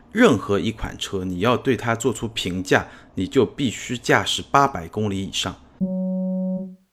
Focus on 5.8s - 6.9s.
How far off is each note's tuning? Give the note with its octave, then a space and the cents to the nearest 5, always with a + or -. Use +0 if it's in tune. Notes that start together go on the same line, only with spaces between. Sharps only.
F#3 +10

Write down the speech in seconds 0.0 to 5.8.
任何一款车，你要对它做出评价，你就必须驾驶八百公里以上。